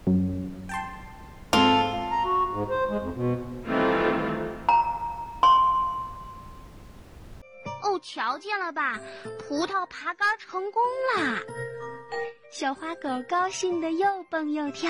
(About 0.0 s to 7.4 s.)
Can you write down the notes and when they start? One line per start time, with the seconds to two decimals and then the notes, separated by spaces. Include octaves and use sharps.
0.07 F#2
0.69 G5 A5 C6
1.53 G#2 G#3 C4 F4 A4
2.11 A#5
2.24 F#4
2.51 G#2
2.70 C5
2.89 G#3
3.01 F2
3.15 B2
3.67 D#3 E3 G3 A3 C4 F4
4.69 A#5
5.43 C6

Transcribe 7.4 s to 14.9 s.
哦，瞧见了吧，葡萄爬杆成功啦！小花狗高兴的又蹦又跳。